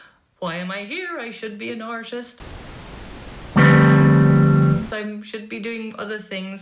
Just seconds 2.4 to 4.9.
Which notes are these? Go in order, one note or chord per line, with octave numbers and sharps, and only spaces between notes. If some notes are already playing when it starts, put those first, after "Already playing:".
F2 D3 G3 A3 C4 B4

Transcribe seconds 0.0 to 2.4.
why am I here? I should be an artist.